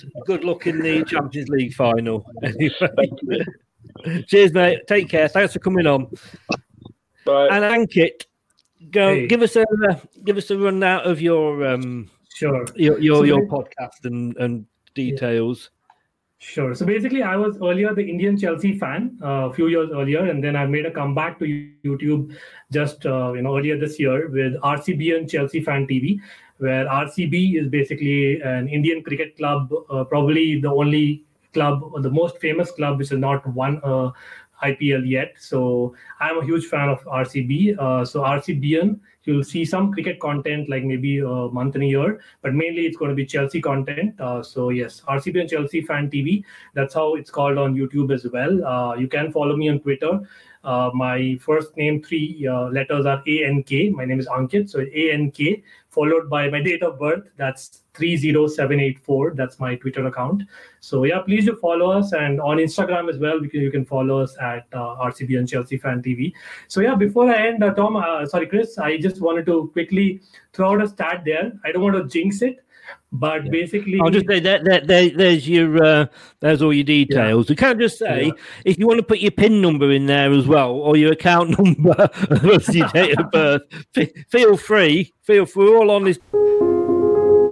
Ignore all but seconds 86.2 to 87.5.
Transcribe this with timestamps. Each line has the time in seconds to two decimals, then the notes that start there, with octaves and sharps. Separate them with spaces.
86.33 G#4
86.61 F4
86.88 F4
87.01 G#4
87.15 G#4
87.29 G#4